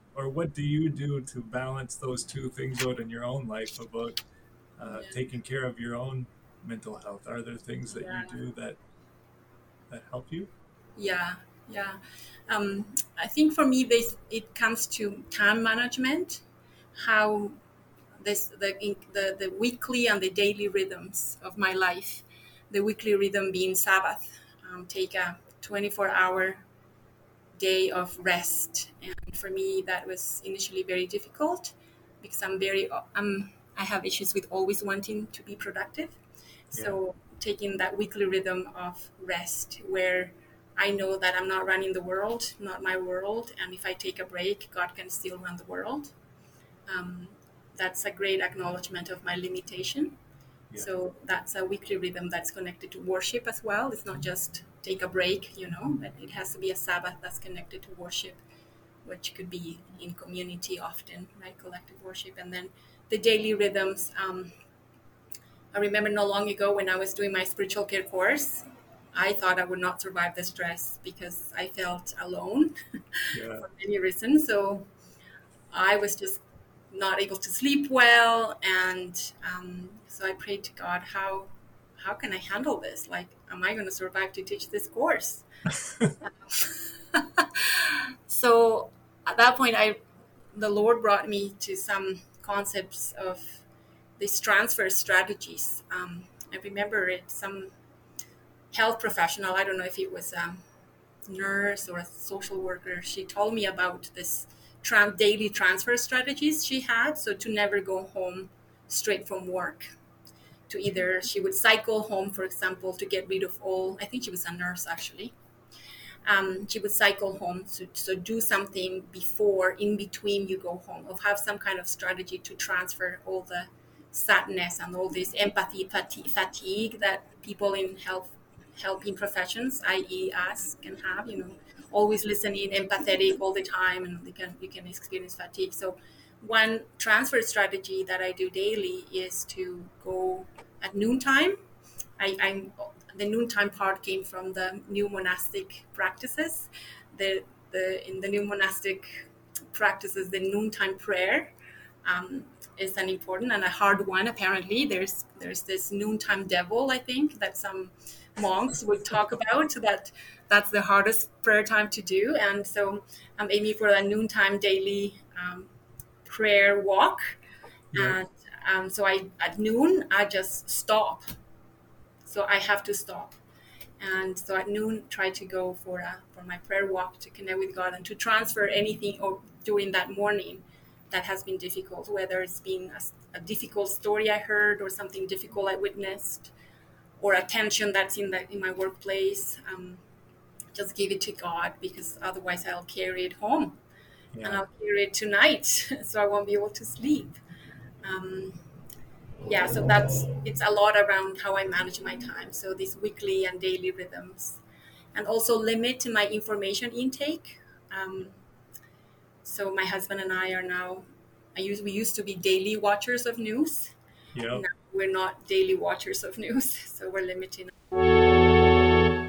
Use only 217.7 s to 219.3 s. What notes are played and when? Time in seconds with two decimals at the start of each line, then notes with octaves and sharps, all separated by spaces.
217.94 E2 F#4 A4 C#5